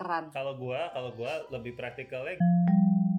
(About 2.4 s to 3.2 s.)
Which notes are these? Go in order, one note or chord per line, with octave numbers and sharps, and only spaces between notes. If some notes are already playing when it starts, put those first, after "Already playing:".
Already playing: F3
G3